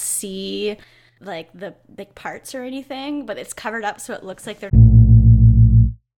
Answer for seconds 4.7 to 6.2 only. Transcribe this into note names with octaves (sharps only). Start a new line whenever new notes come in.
A#1 A2